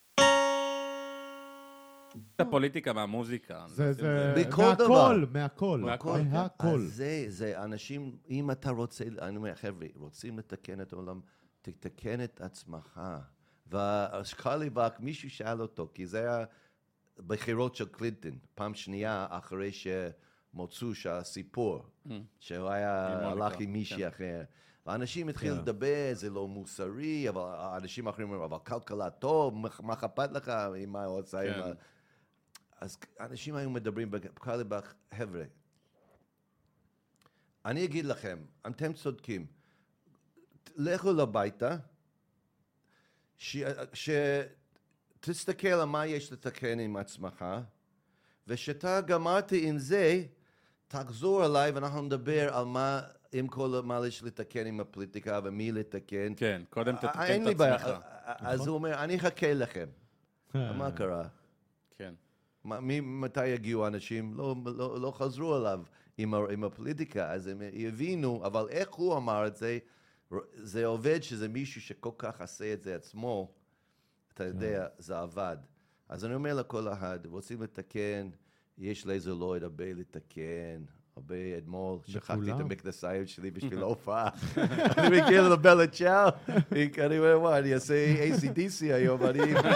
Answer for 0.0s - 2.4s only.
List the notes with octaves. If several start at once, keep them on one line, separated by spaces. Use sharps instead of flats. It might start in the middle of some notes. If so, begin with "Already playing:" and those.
C#4 A#5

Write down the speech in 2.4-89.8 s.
הפוליטיקה מהמוזיקה. זה, זה, מהכל, דבר. מהכל, מהכל. מהכל. אז זה, זה אנשים, אם אתה רוצה, אני אומר, חבר'ה, רוצים לתקן את העולם, תתקן את עצמך. ושקרליבק, מישהו שאל אותו, כי זה היה בחירות של קלינטון, פעם שנייה אחרי שמוצאו שהסיפור, שהוא היה, הלך עם מישהי כן. אחר. ואנשים התחילו כן. לדבר, זה לא מוסרי, אבל האנשים האחרים אומרים, אבל כלכלה טוב, מה- אכפת לך עם מה הוא עושה עם כן. ה... אז אנשים היו מדברים בקרליבך, חבר'ה, אני אגיד לכם, אתם צודקים, לכו לביתה, ש... שתסתכל על מה יש לתקן עם עצמך, ושאתה גמרתי עם זה, תחזור אליי ואנחנו נדבר על מה, עם כל מה יש לתקן עם הפוליטיקה ומי לתקן. כן, קודם אה, תתקן אין את לי בעיה. עצמך. אה, אז הוא אומר, אני אחכה לכם. מה קרה? כן. מתי יגיעו אנשים? לא, לא, לא חזרו אליו עם, עם הפוליטיקה, אז הם הבינו, אבל איך הוא אמר את זה? זה עובד שזה מישהו שכל כך עשה את זה עצמו, אתה יודע, זה עבד. אז אני אומר לכל אחד, רוצים לתקן, יש לייזר לויד הרבה לתקן, הרבה אתמול, שכחתי את. המכנסיים שלי בשביל ההופעה. אני מגיע לבלה צ'או, אני אומר, וואי, אני אעשה ACDC היום, אני עם